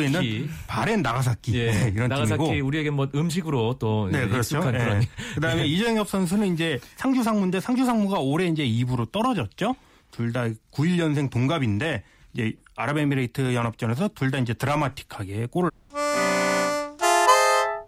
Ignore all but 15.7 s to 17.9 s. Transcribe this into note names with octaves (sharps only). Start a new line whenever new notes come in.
D4
C3 F#3 B3
F4 G#4 E5 A5
C5 D#5 C6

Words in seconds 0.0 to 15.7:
2부에는 바렌 나가사키 예, 네, 이런 나가사키 팀이고 우리에게 뭐 음식으로 또 네, 그렇죠. 익숙한 그런 예. 그다음에 이정협 선수는 이제 상주 상무인데 상주 상무가 올해 이제 2부로 떨어졌죠. 둘다 91년생 동갑인데 이제 아랍에미레이트 연합전에서 둘다 이제 드라마틱하게 골을